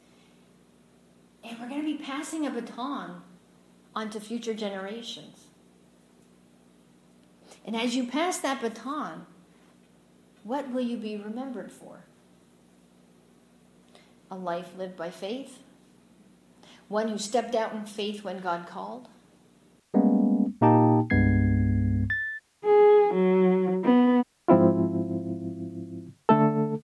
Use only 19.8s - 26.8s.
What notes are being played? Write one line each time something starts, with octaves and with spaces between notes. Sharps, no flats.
G3 G#3 A#3 B3 C#4
A#2 A#3 D#4 G4 G5 A5
C2 G2 G#3 B3 G#6 C7
A6
G#4
F#3
B3
G#2 F3 C4 E4 F4
D3 A3 A4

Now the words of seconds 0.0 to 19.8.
And we're going to be passing a baton onto future generations. And as you pass that baton, what will you be remembered for? A life lived by faith? One who stepped out in faith when God called?